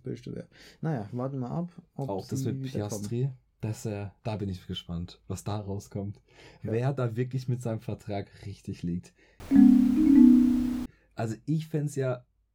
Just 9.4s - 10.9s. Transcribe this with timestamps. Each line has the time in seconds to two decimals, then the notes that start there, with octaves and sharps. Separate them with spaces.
9.51 C#4
9.56 G#3 B3
9.96 D#4
10.06 C#4
10.15 B3 D#4